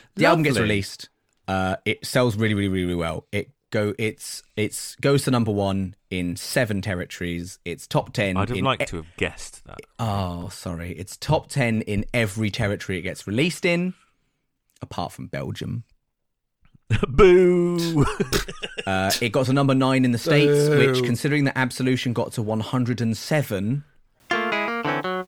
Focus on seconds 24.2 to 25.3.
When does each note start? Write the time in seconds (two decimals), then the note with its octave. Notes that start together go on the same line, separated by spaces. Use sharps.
24.31 A3 A#3 F4
24.52 G#3 E4 G#4
24.68 A#3
24.85 D3 E3 C4 C#4
25.04 F#3